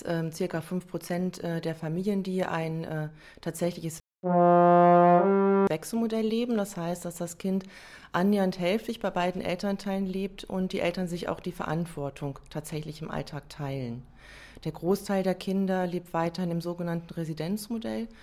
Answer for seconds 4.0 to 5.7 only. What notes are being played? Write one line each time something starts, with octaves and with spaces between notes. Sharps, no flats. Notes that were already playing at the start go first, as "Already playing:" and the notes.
F3
G3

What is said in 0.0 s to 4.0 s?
äh, circa fünf Prozent äh, der Familien, die ein äh, tatsächliches